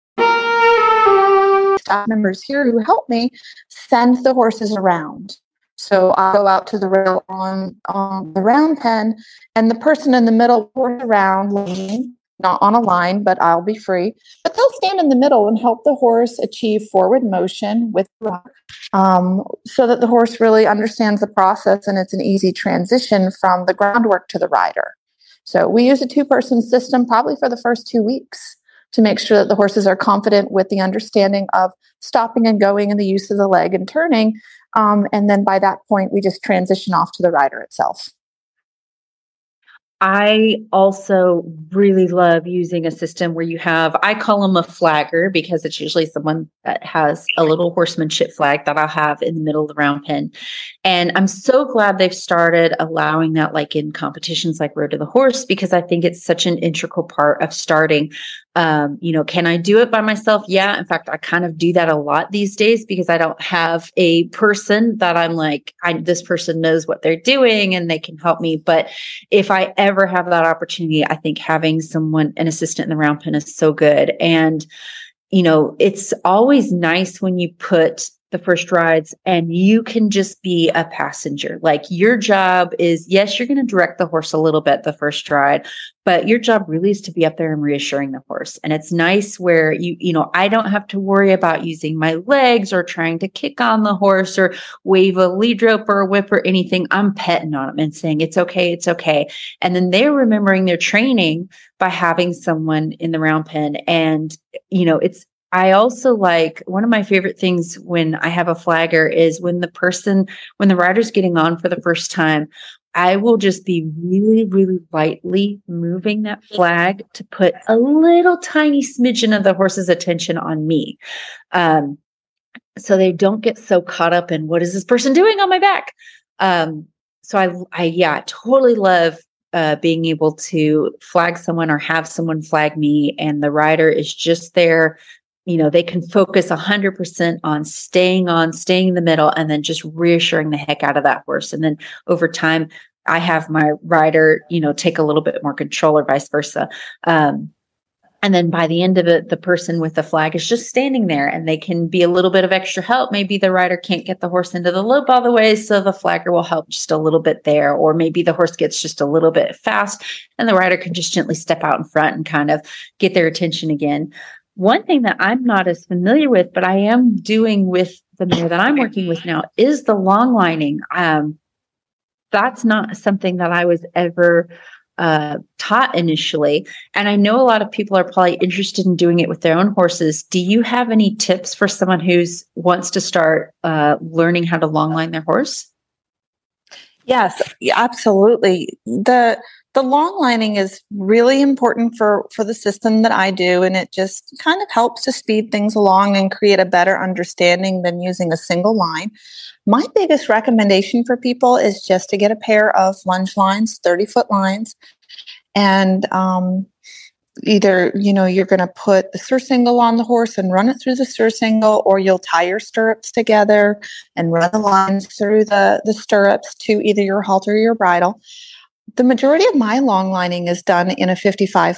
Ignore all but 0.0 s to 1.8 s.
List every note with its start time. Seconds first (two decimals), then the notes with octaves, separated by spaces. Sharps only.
0.19 A#4
0.77 A4
1.06 G4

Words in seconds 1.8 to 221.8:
staff members here who help me send the horses around. So I'll go out to the rail on, on the round pen, and the person in the middle will around leaning, not on a line, but I'll be free. But they'll stand in the middle and help the horse achieve forward motion with um, so that the horse really understands the process and it's an easy transition from the groundwork to the rider. So we use a two person system probably for the first two weeks to make sure that the horses are confident with the understanding of stopping and going and the use of the leg and turning. Um, and then by that point, we just transition off to the rider itself. I also really love using a system where you have, I call them a flagger because it's usually someone that has a little horsemanship flag that I'll have in the middle of the round pen. And I'm so glad they've started allowing that, like in competitions like Road to the Horse, because I think it's such an integral part of starting um, you know, can I do it by myself? Yeah. In fact, I kind of do that a lot these days because I don't have a person that I'm like, I, this person knows what they're doing and they can help me. But if I ever have that opportunity, I think having someone, an assistant in the round pen is so good. And, you know, it's always nice when you put the first rides and you can just be a passenger. Like your job is, yes, you're going to direct the horse a little bit the first ride, but your job really is to be up there and reassuring the horse. And it's nice where you, you know, I don't have to worry about using my legs or trying to kick on the horse or wave a lead rope or a whip or anything. I'm petting on them and saying, it's okay, it's okay. And then they're remembering their training by having someone in the round pen. And, you know, it's, I also like one of my favorite things when I have a flagger is when the person, when the rider's getting on for the first time, I will just be really, really lightly moving that flag to put a little tiny smidgen of the horse's attention on me. Um, so they don't get so caught up in what is this person doing on my back? Um, so I, I, yeah, totally love uh, being able to flag someone or have someone flag me, and the rider is just there you know, they can focus 100% on staying on, staying in the middle, and then just reassuring the heck out of that horse. And then over time, I have my rider, you know, take a little bit more control or vice versa. Um, and then by the end of it, the person with the flag is just standing there and they can be a little bit of extra help. Maybe the rider can't get the horse into the loop all the way. So the flagger will help just a little bit there. Or maybe the horse gets just a little bit fast and the rider can just gently step out in front and kind of get their attention again. One thing that I'm not as familiar with, but I am doing with the mare that I'm working with now is the long lining. Um, that's not something that I was ever uh, taught initially. And I know a lot of people are probably interested in doing it with their own horses. Do you have any tips for someone who's wants to start uh, learning how to long line their horse? Yes, absolutely. The the long lining is really important for for the system that I do and it just kind of helps to speed things along and create a better understanding than using a single line. My biggest recommendation for people is just to get a pair of lunge lines, 30 foot lines, and um, either you know you're going to put the surcingle on the horse and run it through the surcingle or you'll tie your stirrups together and run the lines through the the stirrups to either your halter or your bridle the majority of my long lining is done in a 55